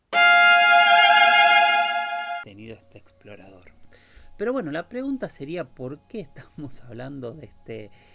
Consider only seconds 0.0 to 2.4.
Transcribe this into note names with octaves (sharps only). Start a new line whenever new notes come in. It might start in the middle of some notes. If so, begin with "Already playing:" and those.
F5 G#5